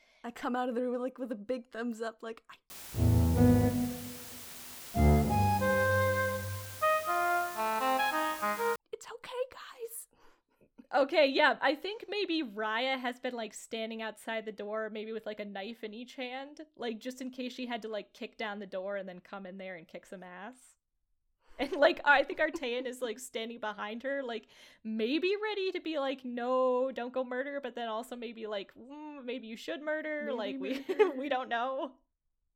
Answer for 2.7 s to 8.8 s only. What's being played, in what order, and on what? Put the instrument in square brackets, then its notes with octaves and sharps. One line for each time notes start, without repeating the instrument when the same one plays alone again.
[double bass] A1 E2
G#1 B3
[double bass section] D2 [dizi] F5
[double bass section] G2 [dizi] G#5
[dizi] C5
[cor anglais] D#5
F4
A3
C4
G#5
D#4
G#3
A#4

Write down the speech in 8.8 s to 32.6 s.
it's okay, guys. Okay, yeah, I think maybe Raya has been like standing outside the door, maybe with like a knife in each hand, like just in case she had to like kick down the door and then come in there and kick some ass. And like I think Artean is like standing behind her, like maybe ready to be like, no, don't go murder, but then also maybe like, mm, maybe you should murder. Maybe like we murder. we don't know.